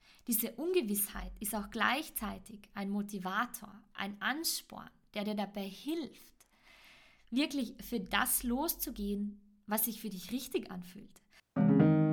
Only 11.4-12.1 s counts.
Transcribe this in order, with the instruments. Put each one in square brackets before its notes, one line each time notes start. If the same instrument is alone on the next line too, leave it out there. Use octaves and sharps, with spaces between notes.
[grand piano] C3 [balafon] E3 G#3 C4
[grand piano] C#3
D#3